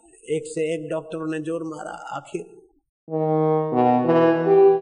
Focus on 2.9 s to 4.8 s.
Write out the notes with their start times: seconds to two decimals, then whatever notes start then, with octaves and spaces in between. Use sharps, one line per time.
3.10 D#3
3.72 B2
4.05 E3
4.46 G4